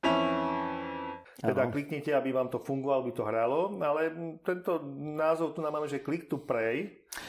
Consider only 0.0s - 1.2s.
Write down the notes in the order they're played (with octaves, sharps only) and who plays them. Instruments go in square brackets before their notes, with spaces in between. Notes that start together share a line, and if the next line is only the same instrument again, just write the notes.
[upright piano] F2 E3 C#4 E5 F7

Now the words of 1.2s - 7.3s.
teda ano. kliknite, aby vám to fungovalo, aby to hralo, ale tento názov tu nám máme, že click to play.